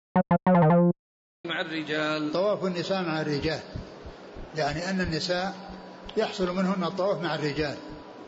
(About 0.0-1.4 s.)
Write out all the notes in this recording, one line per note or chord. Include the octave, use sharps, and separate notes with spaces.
F#3
F3
F#3
F3
D#3
F3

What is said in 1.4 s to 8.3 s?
مع الرجال. طواف النساء مع الرجال. يعني أن النساء يحصل منهن الطواف مع الرجال.